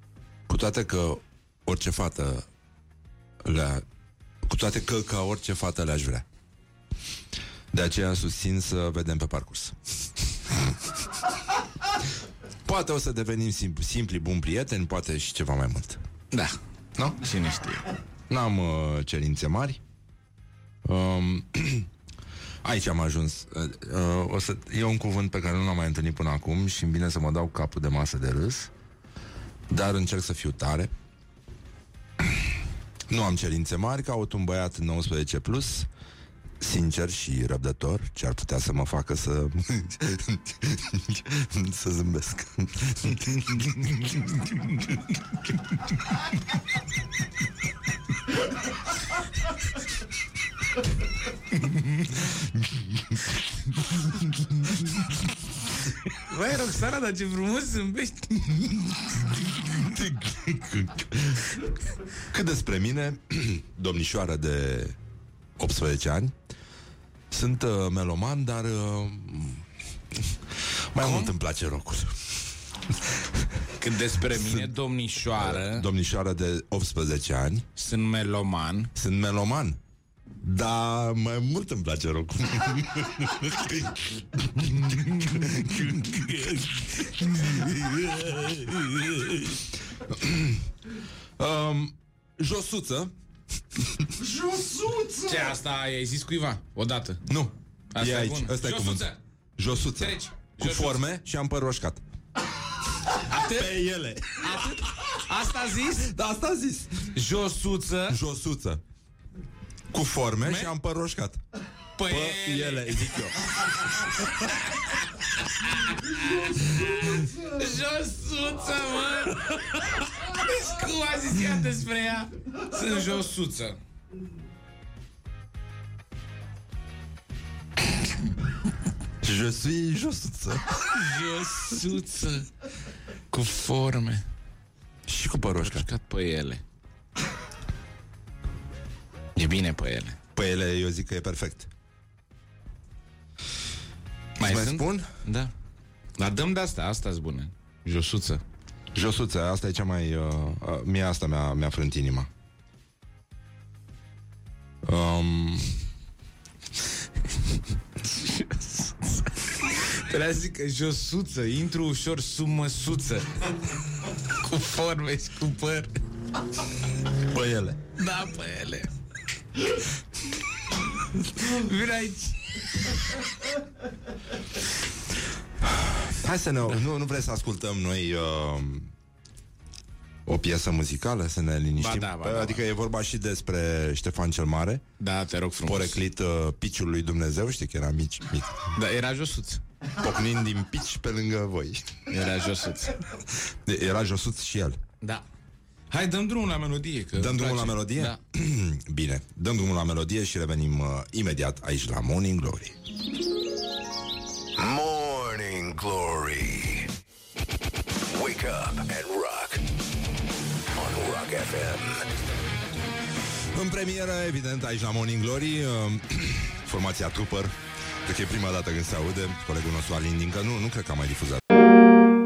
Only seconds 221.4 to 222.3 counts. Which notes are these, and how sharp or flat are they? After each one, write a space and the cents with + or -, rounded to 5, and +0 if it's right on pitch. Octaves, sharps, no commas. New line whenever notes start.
G3 +20 A#3 +0 F#4 +0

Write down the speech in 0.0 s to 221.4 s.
toate că orice fată le cu toate că ca orice fată le-aș vrea. De aceea susțin să vedem pe parcurs. poate o să devenim simpli, simpli buni prieteni, poate și ceva mai mult. Da. Nu? Cine știe? N-am uh, cerințe mari. Um, aici am ajuns. Uh, uh, o să, e un cuvânt pe care nu l-am mai întâlnit până acum și îmi vine să mă dau capul de masă de râs, dar încerc să fiu tare. Nu am cerințe mari, caut un băiat 19 plus, sincer și răbdător, ce ar putea să mă facă să să zâmbesc. Băi, Roxana, dar ce frumos zâmbești. Cât despre mine, domnișoară de 18 ani, sunt uh, meloman, dar uh, mai mult îmi place rockul. Cât despre mine, domnișoară Domnișoară de 18 ani, Sunt meloman. Sunt meloman, dar mai mult îmi place rockul. um, josuță, Ce asta ai zis cuiva? Odată nu, Asta e e aici, bun. ăsta e Josuță. cuvântul. Josuță. Treci. Cu Josuță. forme și am păr roșcat. Atât? Pe ele. Asta a zis? Da, asta a zis. Josuță Josuță. Cu forme Me- și am păr roșcat. Pe Pe ele, zic eu. Josuță, mă Deci cum a zis ea despre ea? Sunt josuță Je suis josuță. Josuță Cu forme Și cu păr roșcat. Roșcat pe ele E bine pe ele Pe ele eu zic că e perfect. Mai, mai sunt? spun? Da Dar dăm de asta, asta e bună Josuță Josuță, asta e cea mai... Uh, uh, mie asta mi-a, mi-a frânt inima. Um, Trebuia să zic că josuță Intru ușor sub măsuță Cu forme și cu păr pe ele. Da, pe ele Vine aici. Hai să ne... Nu, nu vrei să ascultăm noi... Uh, o piesă muzicală, să ne liniștim. Ba da, ba da, adică e vorba și despre Ștefan cel Mare, Da, te rog frumos. Poreclit uh, piciul lui Dumnezeu, știi că era mic, mic, Da, era josuț. Pocnind din pici pe lângă voi. Era josuț. Era josuț și el. Da Hai, dăm drumul la melodie că Dăm îmi drumul la place. melodie? Da Bine, dăm drumul la melodie și revenim uh, imediat aici la Morning Glory. Morning Glory. Wake up and rock. On Rock FM. În premieră, evident, aici la Morning Glory, uh, formația Trooper. Cred că e prima dată când se aude Colegul nostru Alin Dincă Nu, nu cred că a mai difuzat